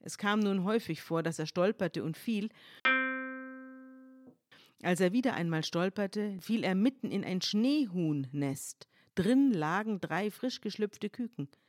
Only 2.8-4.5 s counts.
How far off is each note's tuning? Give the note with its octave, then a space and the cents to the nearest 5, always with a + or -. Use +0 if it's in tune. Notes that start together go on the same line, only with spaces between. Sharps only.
C4 -5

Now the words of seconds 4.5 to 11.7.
Als er wieder einmal stolperte, fiel er mitten in ein Schneehuhnnest. Drin lagen drei frisch geschlüpfte Küken,